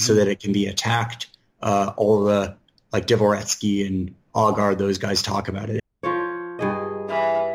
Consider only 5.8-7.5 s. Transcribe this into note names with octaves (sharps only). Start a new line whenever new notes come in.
F3 F4 C#5
G2 G#4 D#5
E3